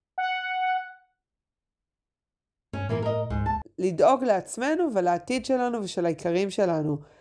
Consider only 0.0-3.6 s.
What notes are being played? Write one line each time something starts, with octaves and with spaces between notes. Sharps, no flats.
F#5
G2 C#4
A2 E3 A#3 A#4
A#4 D#5
C#2 G#2
A5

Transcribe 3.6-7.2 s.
לדאוג לעצמנו ולעתיד שלנו ושל העיקרים שלנו.